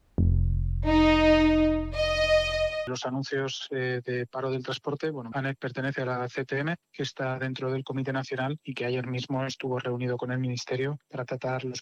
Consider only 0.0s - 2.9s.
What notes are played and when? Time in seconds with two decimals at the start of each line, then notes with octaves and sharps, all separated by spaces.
0.18 F1
0.87 D#4
1.95 D#5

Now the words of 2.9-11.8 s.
los anuncios eh, de paro del transporte, bueno, pertenece a la CTM, que está dentro del Comité Nacional y que ayer mismo estuvo reunido con el Ministerio para tratar los